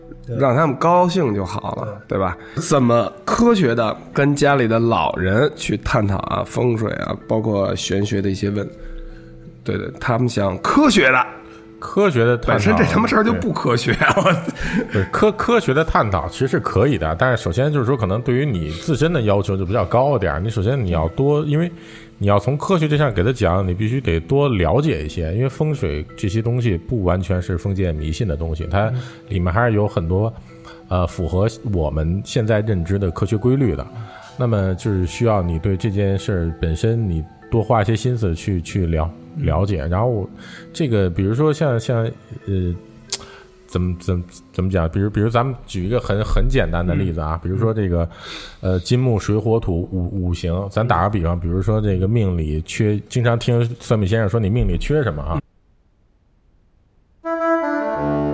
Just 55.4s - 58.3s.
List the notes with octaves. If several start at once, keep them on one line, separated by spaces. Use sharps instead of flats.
E4
E4
D4
A3
D2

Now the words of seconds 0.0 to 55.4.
让他们高兴就好了，对吧？怎么科学的跟家里的老人去探讨啊风水啊，包括玄学的一些问，对对，他们想科学的，科学的探讨本身这他妈事儿就不科学，我对科科学的探讨其实是可以的，但是首先就是说，可能对于你自身的要求就比较高一点儿。你首先你要多，因为你要从科学这项给他讲，你必须得多了解一些，因为风水这些东西不完全是封建迷信的东西，它里面还是有很多呃符合我们现在认知的科学规律的。那么就是需要你对这件事儿本身你多花一些心思去去了了解，然后这个比如说像像呃。怎么怎么怎么讲？比如比如咱们举一个很很简单的例子啊，比如说这个，呃，金木水火土五五行，咱打个比方，比如说这个命里缺，经常听算命先生说你命里缺什么啊？